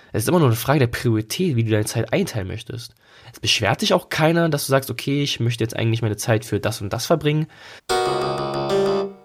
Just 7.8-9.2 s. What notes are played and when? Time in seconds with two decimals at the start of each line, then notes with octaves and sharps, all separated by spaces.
7.90 B2 F#4 A#4
8.06 C#2
8.22 C#2
8.38 C#2
8.54 C#2
8.70 G3
8.86 C#2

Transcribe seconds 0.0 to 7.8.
Es ist immer nur eine Frage der Priorität, wie du deine Zeit einteilen möchtest. Es beschwert dich auch keiner, dass du sagst, okay, ich möchte jetzt eigentlich meine Zeit für das und das verbringen,